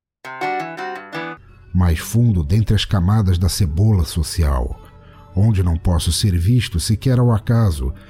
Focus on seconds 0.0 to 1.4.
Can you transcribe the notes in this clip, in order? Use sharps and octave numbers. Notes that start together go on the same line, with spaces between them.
C3
G3 D4 F#4
E3
G3 C4 F#4
G2
E3 B3 D4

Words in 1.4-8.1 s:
Mais fundo dentre as camadas da cebola social, onde não posso ser visto sequer ao acaso,